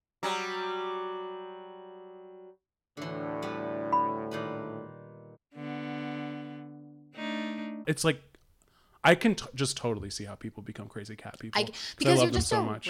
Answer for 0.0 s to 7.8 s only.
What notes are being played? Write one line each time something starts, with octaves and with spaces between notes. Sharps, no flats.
F#3 G3
D2 A2 D3 E3
G3 B3 B4
B5
A#2 D#3 B4
D3 B3
A3 D4 D#4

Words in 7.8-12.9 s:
It's like. I can t- just totally see how people become crazy cat people. I, 'Cause I because love you're just so much.